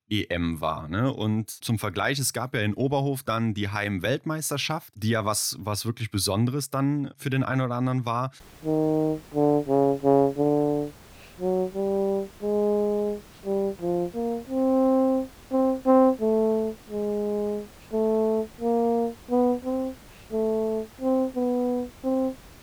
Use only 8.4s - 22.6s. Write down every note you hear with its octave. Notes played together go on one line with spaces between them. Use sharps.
D#3
D3
C#3
C#3
D3
F#3
G3
G#3
G3
F3
A#3
C4
C4
C4
A3
G#3
A3
A#3
B3
C4
A3
C4
B3
C4